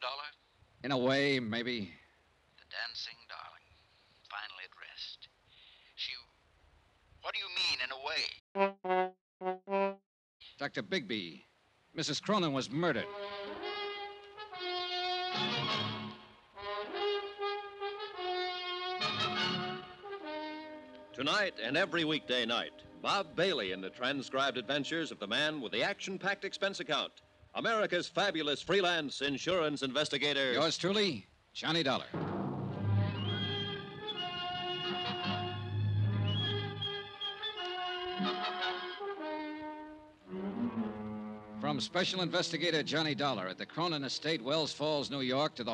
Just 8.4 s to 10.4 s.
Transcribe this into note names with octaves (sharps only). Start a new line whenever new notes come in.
G3
F#3
F#3
G3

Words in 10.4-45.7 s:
Dr. Bigby, Mrs. Cronin was murdered. Tonight and every weekday night, Bob Bailey in the transcribed adventures of the man with the action packed expense account. America's fabulous freelance insurance investigator. Yours truly, Johnny Dollar. From Special Investigator Johnny Dollar at the Cronin Estate, Wells Falls, New York, to the